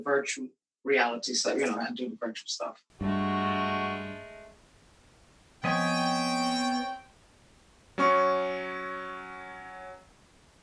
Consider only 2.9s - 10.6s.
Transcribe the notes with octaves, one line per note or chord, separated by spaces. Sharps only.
G2 G#3 A3 F#4
F3 B3 C4 C#5 D#5 G5 G#5
F#3 C#4 C#6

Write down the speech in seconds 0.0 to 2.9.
virtual reality stuff. You know, I do the virtual stuff.